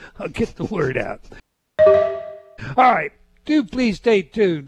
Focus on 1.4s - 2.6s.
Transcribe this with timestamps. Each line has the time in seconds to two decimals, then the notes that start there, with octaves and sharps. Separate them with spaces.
1.79 D#5
1.86 G4
1.94 E5